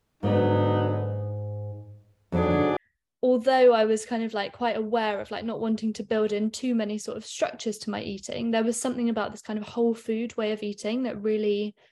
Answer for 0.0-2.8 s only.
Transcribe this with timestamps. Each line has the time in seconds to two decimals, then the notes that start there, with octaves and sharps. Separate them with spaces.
0.23 G#2 D3 F#3 B3 D#4
2.32 F2 G#2 F#3 D4 G#4
2.50 D3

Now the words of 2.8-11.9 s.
although I was kind of like quite aware of like not wanting to build in too many sort of structures to my eating, there was something about this kind of whole food way of eating that really